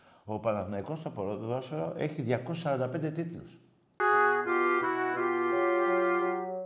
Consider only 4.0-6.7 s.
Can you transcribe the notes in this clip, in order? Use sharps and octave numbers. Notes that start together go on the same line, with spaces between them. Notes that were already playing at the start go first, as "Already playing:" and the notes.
Already playing: F#4 G#4
B2
B2 F4 G4
B2 E4 F#4
B2 F4 G4
F#3
F#3
F#3